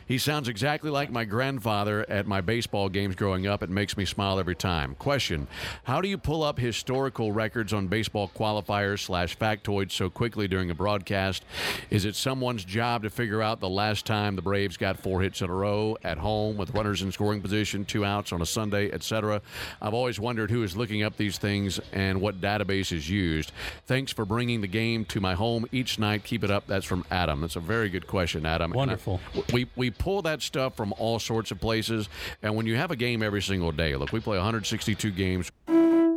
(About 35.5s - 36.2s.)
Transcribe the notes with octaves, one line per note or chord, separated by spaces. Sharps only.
E4